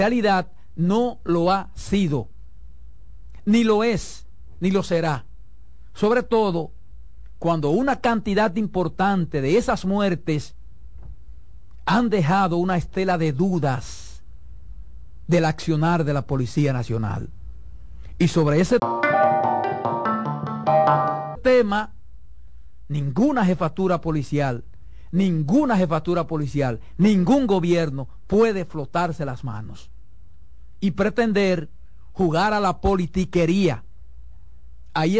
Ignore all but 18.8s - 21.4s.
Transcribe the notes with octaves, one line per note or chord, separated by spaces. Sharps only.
A#2
D4
D#5 G5
A#2
A#2 F#5 A5
G4
A#2
A3
D3
A3
D3 D#5 G5
D3
D3